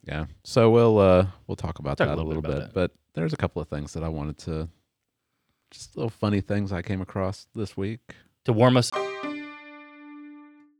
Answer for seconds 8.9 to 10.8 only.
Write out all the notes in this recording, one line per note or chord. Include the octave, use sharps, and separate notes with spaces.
G4 D#5 C6 D6
D4